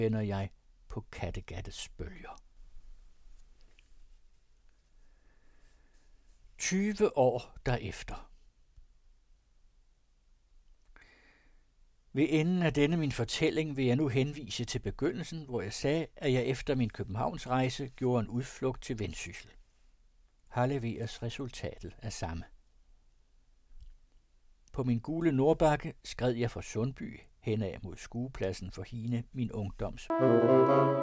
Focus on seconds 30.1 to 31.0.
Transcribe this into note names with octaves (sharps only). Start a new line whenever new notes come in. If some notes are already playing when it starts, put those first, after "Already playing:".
Already playing: E4
C3
A#2
A#2
C3
C#3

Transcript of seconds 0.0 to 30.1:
ven og jeg på Kattegattes bølger. 20 år derefter. Ved enden af denne min fortælling vil jeg nu henvise til begyndelsen, hvor jeg sagde, at jeg efter min Københavns rejse gjorde en udflugt til Vendsyssel. Her leveres resultatet af samme. På min gule nordbakke skred jeg fra Sundby henad mod skuepladsen for hine min ungdoms